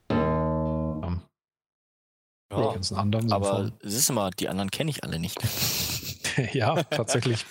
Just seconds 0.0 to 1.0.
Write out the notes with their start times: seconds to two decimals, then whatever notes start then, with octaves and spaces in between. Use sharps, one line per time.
0.10 D#2